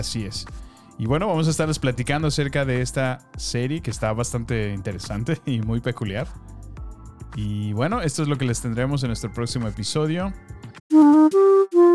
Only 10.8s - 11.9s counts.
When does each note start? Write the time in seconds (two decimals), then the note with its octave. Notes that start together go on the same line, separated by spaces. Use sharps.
10.92 D#4
11.02 D4
11.14 D#4
11.33 G4
11.73 F4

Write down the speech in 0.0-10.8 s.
Así es. Y bueno, vamos a estarles platicando acerca de esta serie que está bastante interesante y muy peculiar. Y bueno, esto es lo que les tendremos en nuestro próximo episodio.